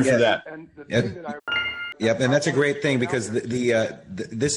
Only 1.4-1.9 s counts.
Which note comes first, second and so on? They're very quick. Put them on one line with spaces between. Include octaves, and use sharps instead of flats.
F6 F7 C7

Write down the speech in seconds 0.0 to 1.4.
for got- that. And the Yep, thing that I,